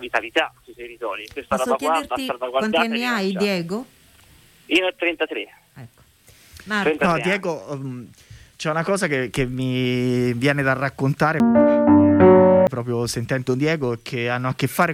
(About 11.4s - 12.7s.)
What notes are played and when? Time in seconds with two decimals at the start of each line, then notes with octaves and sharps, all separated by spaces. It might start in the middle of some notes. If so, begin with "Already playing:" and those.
Already playing: A#3
11.55 D4
11.87 G2
12.20 F#3